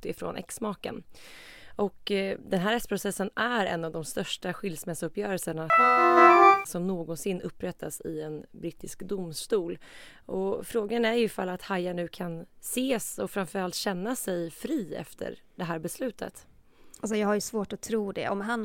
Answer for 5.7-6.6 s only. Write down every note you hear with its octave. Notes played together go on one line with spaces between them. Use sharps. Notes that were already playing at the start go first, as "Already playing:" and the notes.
Already playing: E5
B3
F4
E4 E5
D6
G4
D6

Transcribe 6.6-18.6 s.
som någonsin upprättas i en brittisk domstol. Och frågan är ju ifall att Haya nu kan ses och framförallt känna sig fri efter det här beslutet. Alltså jag har ju svårt att tro det. Om han